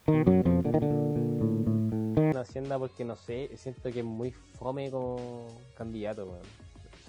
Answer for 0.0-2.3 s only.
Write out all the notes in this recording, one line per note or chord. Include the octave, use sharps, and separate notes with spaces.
D#3
B2
F#2 F#3
B2
F2 F3
A#2 D3
D#3
D3
A#2
A#2
A2
A2
A2
D#3